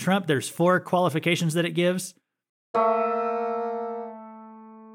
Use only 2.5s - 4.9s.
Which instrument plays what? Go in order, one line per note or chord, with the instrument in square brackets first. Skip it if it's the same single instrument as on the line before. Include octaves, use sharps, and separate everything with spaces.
[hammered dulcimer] A3 E5 [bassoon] A#3